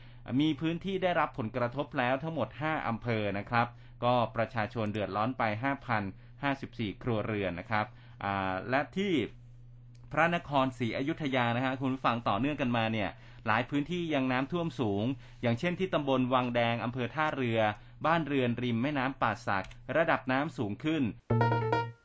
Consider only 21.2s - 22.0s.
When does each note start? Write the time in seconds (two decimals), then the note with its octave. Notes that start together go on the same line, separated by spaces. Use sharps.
21.30 A#2 A4
21.41 A#4
21.52 A#4
21.61 A4
21.72 A#4